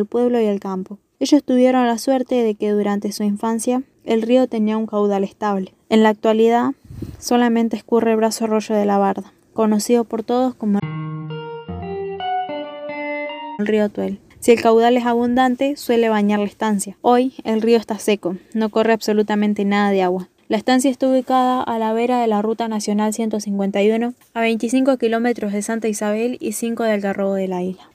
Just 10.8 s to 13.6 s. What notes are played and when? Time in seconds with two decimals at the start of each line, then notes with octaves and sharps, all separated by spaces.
10.82 D#3
11.30 A#4
11.68 F2
11.82 G4
12.20 F#5
12.49 D4
12.64 D5
12.89 D4
13.29 A#5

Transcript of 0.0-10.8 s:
pueblo y el campo. Ellos tuvieron la suerte de que durante su infancia el río tenía un caudal estable. En la actualidad solamente escurre el brazo arroyo de la Barda, conocido por todos como